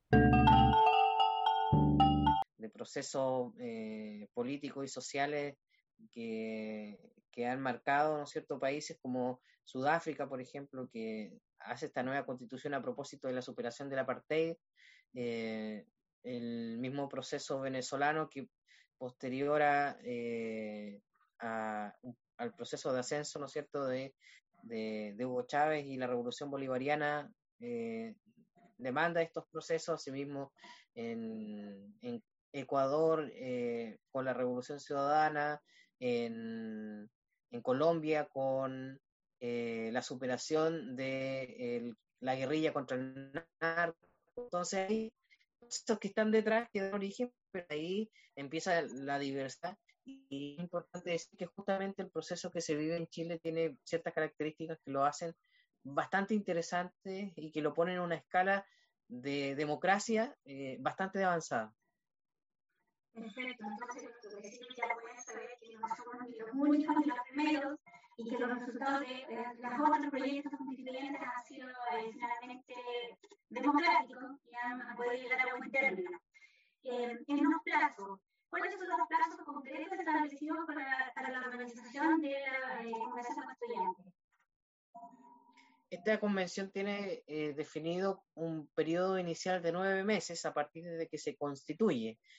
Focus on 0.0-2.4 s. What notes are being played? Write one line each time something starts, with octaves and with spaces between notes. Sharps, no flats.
C#2 B2 A3 D4 A4
F#5
A5
G5
A5
F#5
G5
G5
A5
D2 D3 G3 C#4
G5
A5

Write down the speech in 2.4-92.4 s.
procesos eh, políticos y sociales que, que, han marcado, ¿no cierto?, países como Sudáfrica, por ejemplo, que hace esta nueva constitución a propósito de la superación del apartheid, eh, el mismo proceso venezolano que posterior a, eh, al proceso de ascenso, ¿no es cierto?, de, Hugo Chávez y la revolución bolivariana eh, demanda estos procesos, asimismo en, en Ecuador con la revolución ciudadana, en, en Colombia con la superación de la guerrilla contra el narco, entonces hay procesos que están detrás que dan origen, pero ahí empieza la diversidad Y es importante decir que justamente el proceso que se vive en Chile tiene ciertas características que lo hacen bastante interesante y que lo ponen en una escala de democracia eh, bastante avanzada. Perfecto, entonces los vecinos ya pueden saber que no somos ni los únicos ni los primeros y que los resultados de las otros proyectos constituyentes han sido finalmente democráticos y han podido llegar a buen término. Eh, en unos plazos, ¿cuáles son los plazos concretos establecidos para, para la organización de la eh, Convención Constituyente? Esta convención tiene eh, definido un periodo inicial de nueve meses a partir de que se constituye.